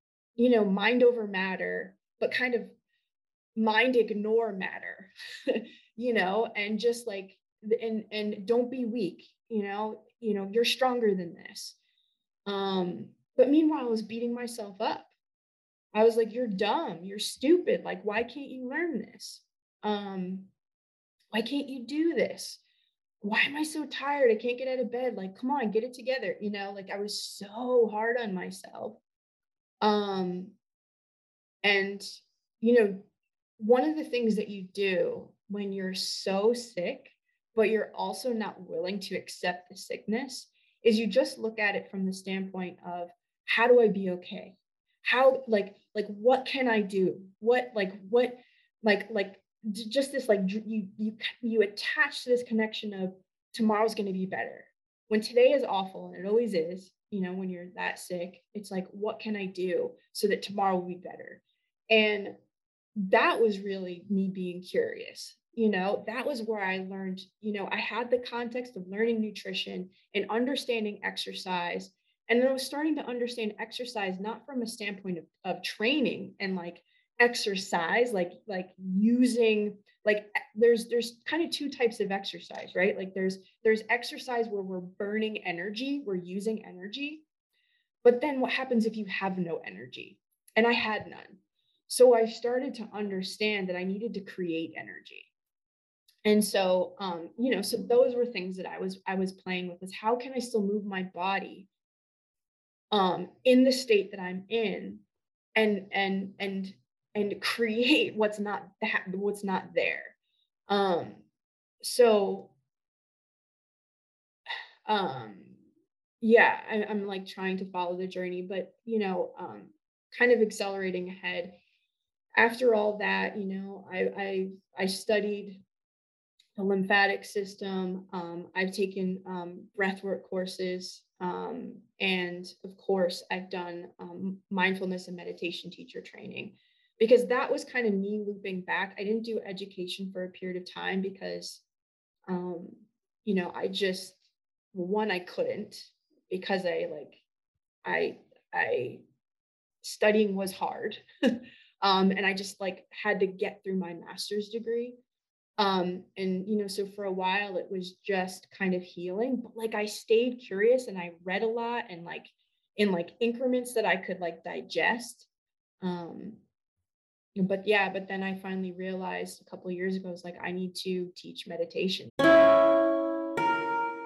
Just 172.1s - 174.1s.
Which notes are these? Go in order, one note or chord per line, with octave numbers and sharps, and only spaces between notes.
C#4 E4
A#4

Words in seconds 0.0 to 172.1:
you know, mind over matter, but kind of mind ignore matter, you know, and just like, and and don't be weak, you know, you know, you're stronger than this. Um, but meanwhile, I was beating myself up. I was like, you're dumb, you're stupid. Like, why can't you learn this? Um, why can't you do this? Why am I so tired? I can't get out of bed. Like, come on, get it together. You know, like I was so hard on myself. Um, and you know, one of the things that you do when you're so sick, but you're also not willing to accept the sickness, is you just look at it from the standpoint of how do I be okay? How like like what can I do? What like what like like just this like you you you attach to this connection of tomorrow's going to be better. When today is awful and it always is you know when you're that sick it's like what can i do so that tomorrow will be better? And that was really me being curious you know? That was where i learned you know i had the context of learning nutrition and understanding exercise and then i was starting to understand exercise not from a standpoint of, of training and like exercise like like using like there's there's kind of two types of exercise right? Like there's there's exercise where we're burning energy we're using energy but then what happens if you have no energy? And i had none. So i started to understand that i needed to create energy. And so um you know so those were things that i was i was playing with is how can i still move my body um in the state that i'm in? And and and and create what's not that what's not there. Um so um yeah I, i'm like trying to follow the journey but you know um kind of accelerating ahead. After all that you know i i i studied the lymphatic system. Um, i've taken um, breathwork courses. Um, and of course i've done um, mindfulness and meditation teacher training because that was kind of me looping back. I didn't do education for a period of time because, um, you know, I just one I couldn't because I like I I studying was hard, um, and I just like had to get through my master's degree. Um, and you know, so for a while it was just kind of healing, but like I stayed curious and I read a lot and like in like increments that I could like digest. Um, but yeah but then i finally realized a couple years ago it's like i need to teach meditation.